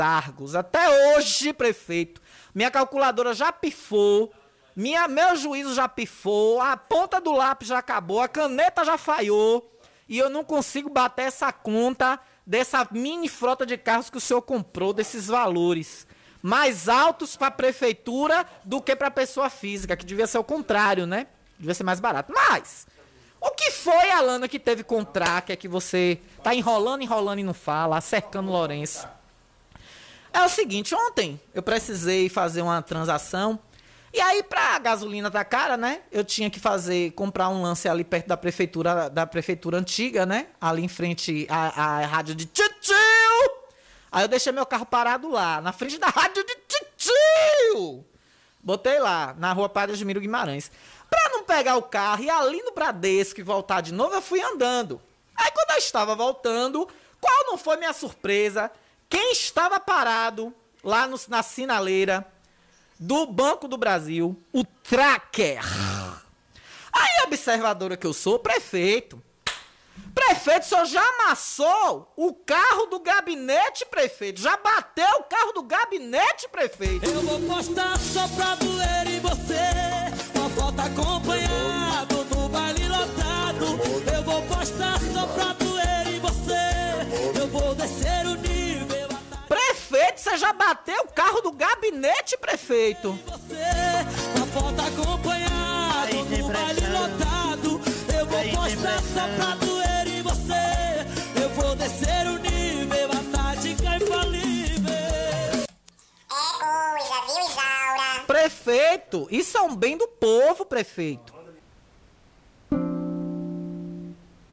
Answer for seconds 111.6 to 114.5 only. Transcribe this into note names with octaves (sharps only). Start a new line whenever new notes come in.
F3 C4 D4